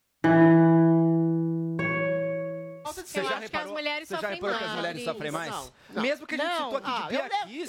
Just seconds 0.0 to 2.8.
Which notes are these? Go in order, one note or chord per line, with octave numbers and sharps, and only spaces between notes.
E3
C#5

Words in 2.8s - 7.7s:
falta de Você Eu já acho que reparou, as mulheres você já sofrem reparou que as mais, mulheres sofrem mais? Não, não. Mesmo que a gente Não. citou aqui Ah, de eu, Bia levo- Kicis.